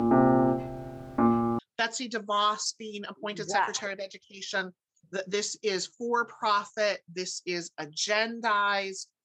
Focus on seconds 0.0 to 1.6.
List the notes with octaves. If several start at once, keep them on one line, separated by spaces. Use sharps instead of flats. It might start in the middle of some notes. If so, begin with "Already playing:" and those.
Already playing: A#2
C3
A#2